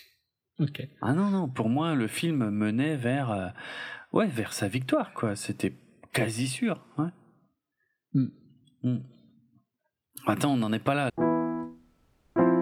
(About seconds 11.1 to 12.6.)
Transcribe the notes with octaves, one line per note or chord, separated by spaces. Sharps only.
E3 B3 E4
F3 C4 E4